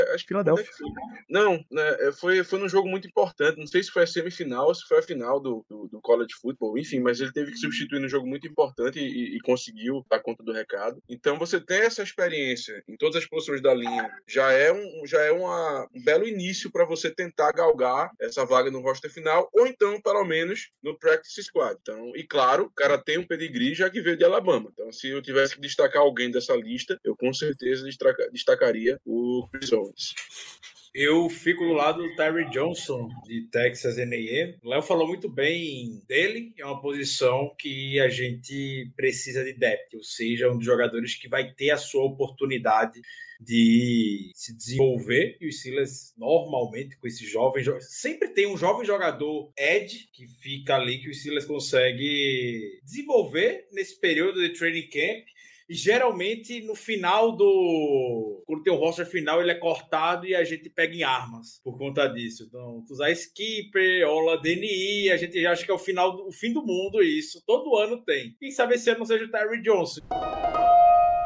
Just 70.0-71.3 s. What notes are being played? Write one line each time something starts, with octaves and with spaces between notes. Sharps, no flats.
F#5
D#5
G5
F5
D#5